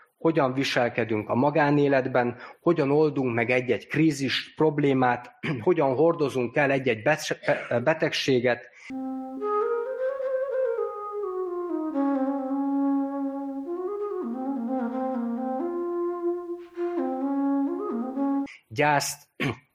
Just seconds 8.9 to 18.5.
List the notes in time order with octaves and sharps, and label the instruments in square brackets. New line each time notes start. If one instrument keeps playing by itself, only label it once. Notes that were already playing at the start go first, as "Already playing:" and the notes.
Already playing: [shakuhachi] C4
G#4
A#4
C5
C5
C#5
C5
C#5
C5
C#5
A#4
C5
A#4
G#4
F#4
F4
D#4
C#4
C4
C#4
C4
C#4
F4
F#4
G#4
G#4
F#4
A#3
C4
C#4
A#3
C4
A#3
C4
A#3
C4
F4
F4
C4
C#4
F4
G#4
A#3
C4
C#4